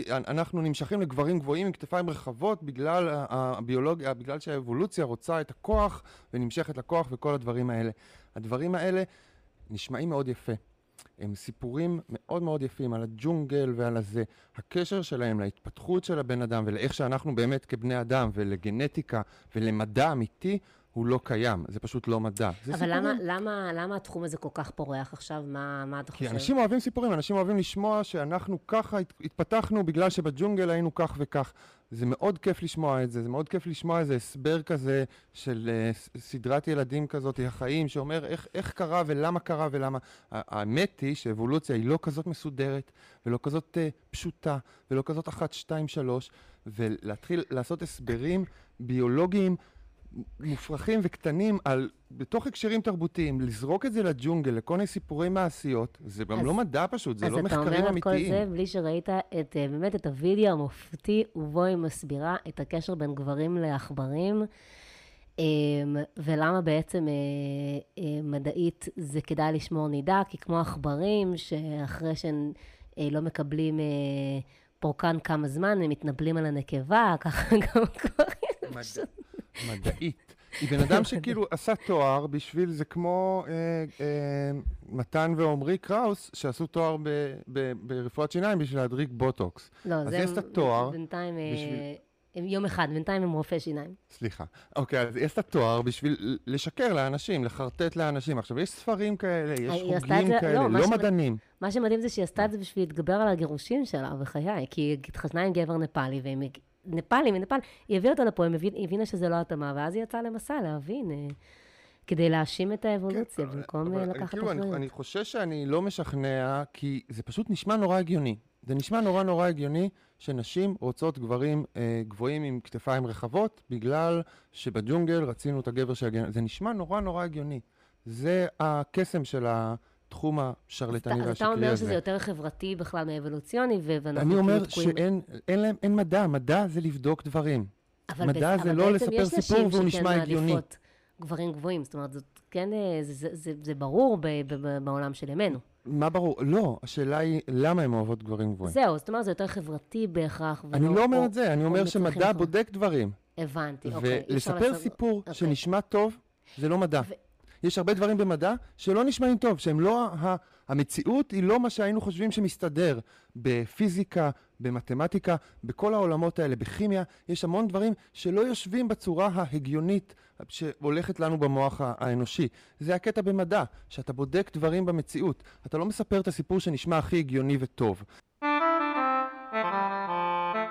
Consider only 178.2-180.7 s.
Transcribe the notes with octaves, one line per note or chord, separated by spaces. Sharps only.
D4
E4
D4
D4
C4
A3
F3
G3
G3
F3
A3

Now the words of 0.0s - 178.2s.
אנחנו נמשכים לגברים גבוהים עם כתפיים רחבות בגלל הביולוגיה, בגלל שהאבולוציה רוצה את הכוח ונמשכת לכוח וכל הדברים האלה. הדברים האלה נשמעים מאוד יפה. הם סיפורים מאוד מאוד יפים על הג'ונגל ועל הזה. הקשר שלהם להתפתחות של הבן אדם ולאיך שאנחנו באמת כבני אדם ולגנטיקה ולמדע אמיתי הוא לא קיים, זה פשוט לא מדע. אבל למה, למה, למה התחום הזה כל כך פורח עכשיו? מה, מה אתה חושב? כי אנשים אוהבים סיפורים, אנשים אוהבים לשמוע שאנחנו ככה התפתחנו בגלל שבג'ונגל היינו כך וכך. זה מאוד כיף לשמוע את זה, זה מאוד כיף לשמוע איזה הסבר כזה של uh, סדרת ילדים כזאת, החיים, שאומר איך, איך קרה ולמה קרה ולמה. האמת היא שאבולוציה היא לא כזאת מסודרת, ולא כזאת uh, פשוטה, ולא כזאת אחת, שתיים, שלוש, ולהתחיל לעשות הסברים ביולוגיים. מופרכים וקטנים על, בתוך הקשרים תרבותיים, לזרוק את זה לג'ונגל, לכל מיני סיפורי מעשיות, זה גם לא מדע פשוט, זה לא מחקרים אמיתיים. אז אתה אומר את כל זה בלי שראית את, אה, באמת את הוידאו המופתי, ובו היא מסבירה את הקשר בין גברים לעכברים. אמ, ולמה בעצם אה, אה, מדעית זה כדאי לשמור נידה, כי כמו עכברים, שאחרי שהם לא מקבלים פורקן כמה זמן, הם מתנבלים על הנקבה, ככה גם גברים. מדעית. היא בן אדם שכאילו עשה תואר בשביל, זה כמו אה, אה, מתן ועמרי קראוס, שעשו תואר ב, ב, ברפואת שיניים בשביל להדריק בוטוקס. לא, זה... אז יש את התואר... בינתיים... אה, בשביל... הם יום אחד, בינתיים הם רופאי שיניים. סליחה. אוקיי, אז יש את התואר בשביל לשקר לאנשים, לחרטט לאנשים. עכשיו, יש ספרים כאלה, יש חוגים כאלה, לא, לא מדענים. מה שמדהים זה שהיא עשתה את זה בשביל להתגבר על הגירושים שלה, בחיי, כי היא התחתנה עם גבר נפאלי, והם נפאלי, מנפאל, היא הביאה אותו לפה, היא הבינה שזה לא התאמה, ואז היא יצאה למסע להבין, אה, כדי להאשים את האבולוציה, כן, במקום אה, לקחת כאילו, אחריות. אני, אני חושש שאני לא משכנע, כי זה פשוט נשמע נורא הגיוני. זה נשמע נורא נורא הגיוני שנשים רוצות גברים אה, גבוהים עם כתפיים רחבות, בגלל שבג'ונגל רצינו את הגבר שיגן. זה נשמע נורא נורא הגיוני. זה הקסם של ה... התחום השרלטני והשקרי הזה. אתה אומר שזה יותר חברתי בכלל מאבולוציוני, ואנחנו אני אומר שאין אין להם, אין מדע, מדע זה לבדוק דברים. מדע זה לא לספר סיפור והוא נשמע הגיוני. גברים גבוהים, זאת אומרת, זאת, כן, אה, זה, זה, זה, זה ברור ב, ב, ב, בעולם של ימינו. מה ברור? לא, השאלה היא למה הן אוהבות גברים גבוהים. זהו, זאת אומרת, זה יותר חברתי בהכרח. אני לא אומר את זה, אני אומר שמדע בודק דברים. הבנתי, אוקיי. ולספר סיפור אוקיי. שנשמע טוב, זה לא מדע. יש הרבה דברים במדע שלא נשמעים טוב, שהם לא, המציאות היא לא מה שהיינו חושבים שמסתדר. בפיזיקה, במתמטיקה, בכל העולמות האלה, בכימיה, יש המון דברים שלא יושבים בצורה ההגיונית שהולכת לנו במוח האנושי. זה הקטע במדע, שאתה בודק דברים במציאות. אתה לא מספר את הסיפור שנשמע הכי הגיוני וטוב.